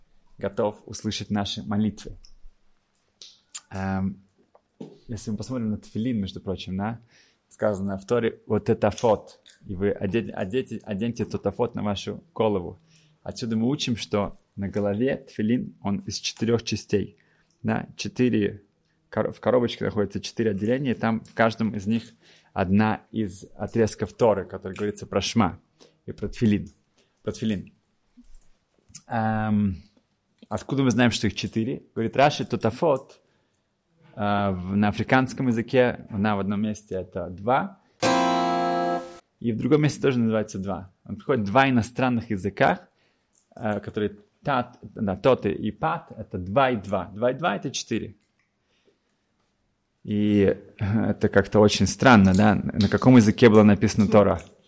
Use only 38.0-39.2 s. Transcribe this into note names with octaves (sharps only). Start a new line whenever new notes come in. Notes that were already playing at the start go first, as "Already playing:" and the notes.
F3 A#3 C4 E4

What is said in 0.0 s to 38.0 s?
готов услышать наши молитвы. Эм, если мы посмотрим на тфилин, между прочим, да, сказано в Торе, вот это фот, и вы оденьте, оденьте, оденьте тот афот на вашу голову. Отсюда мы учим, что на голове тфилин, он из четырех частей. Да, четыре, в коробочке находится четыре отделения, и там в каждом из них одна из отрезков Торы, который говорится про шма и про тфилин. Про тфилин. Эм, откуда мы знаем, что их четыре? Говорит Раши, тотафот э, на африканском языке, на в одном месте это два,